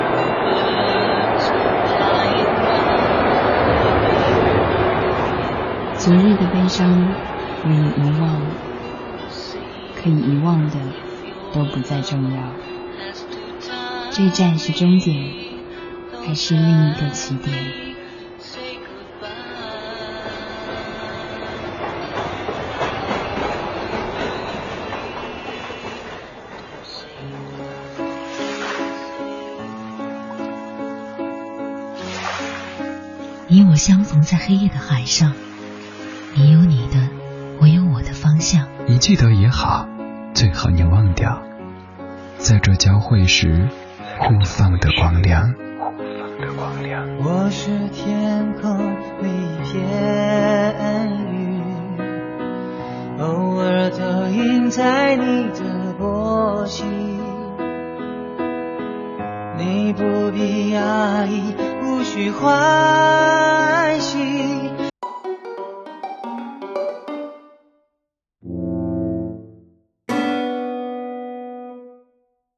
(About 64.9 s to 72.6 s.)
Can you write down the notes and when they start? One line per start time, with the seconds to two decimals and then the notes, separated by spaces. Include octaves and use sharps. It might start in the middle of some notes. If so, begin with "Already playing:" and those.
65.03 B5
65.24 F#4
65.45 A#4
65.57 G3
65.86 D#4
66.03 G5
66.24 A#3
66.38 C#4
66.62 G3
66.76 D5
66.89 B4
67.08 D4
68.44 F2 A2
70.09 B3 C#4 D4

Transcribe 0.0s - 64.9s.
昨日的悲伤可以遗忘，可以遗忘的。都不再重要。这站是终点，还是另一个起点？你我相逢在黑夜的海上，你有你的，我有我的方向。你记得也好，最好你忘掉。在这交汇时，互放的光亮。我是天空里一片云，偶尔投影在你的波心。你不必压抑，无需欢喜，